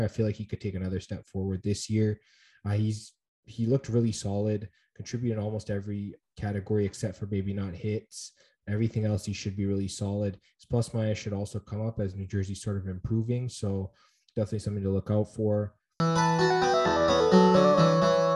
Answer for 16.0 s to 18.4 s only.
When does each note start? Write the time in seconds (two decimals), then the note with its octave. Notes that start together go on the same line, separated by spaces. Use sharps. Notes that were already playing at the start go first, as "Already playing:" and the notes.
Already playing: E3
16.16 B4 A5
16.38 F#4 A5
16.50 F#5
16.62 B3 G5
16.74 E5
16.85 E2 A5
16.96 D5
17.08 B3 C#5
17.20 A4
17.32 F#3 A4
17.54 D3 C#5
17.65 D5
17.74 E3 C#5
18.02 E3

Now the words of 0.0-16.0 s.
I feel like he could take another step forward this year. Uh, he's he looked really solid, contributed almost every category except for maybe not hits. Everything else, he should be really solid. His plus minus should also come up as New Jersey sort of improving. So definitely something to look out for.